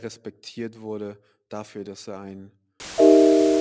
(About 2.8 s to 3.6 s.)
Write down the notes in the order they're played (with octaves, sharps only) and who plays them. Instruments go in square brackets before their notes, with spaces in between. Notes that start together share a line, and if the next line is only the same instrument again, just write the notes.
[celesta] D#4 G4 A#4 D#5 E5